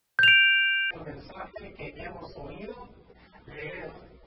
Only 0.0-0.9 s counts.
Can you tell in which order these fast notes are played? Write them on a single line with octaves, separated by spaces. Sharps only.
G6 F7 D7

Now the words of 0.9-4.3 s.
el mensaje que hemos oído de Él